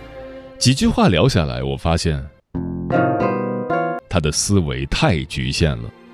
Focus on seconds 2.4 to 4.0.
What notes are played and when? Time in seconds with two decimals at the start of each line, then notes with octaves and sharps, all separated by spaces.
2.55 F1 F2
2.92 A2 C3 D#3 F3
3.20 B2 G3 B3 C5
3.70 E3 F4 C#5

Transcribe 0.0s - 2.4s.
几句话聊下来，我发现